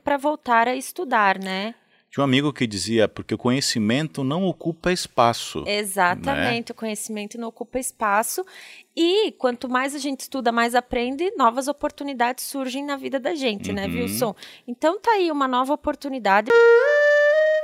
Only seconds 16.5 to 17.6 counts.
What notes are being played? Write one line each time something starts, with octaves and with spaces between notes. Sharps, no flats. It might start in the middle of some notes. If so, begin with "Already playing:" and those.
Already playing: A#4
D5
D#5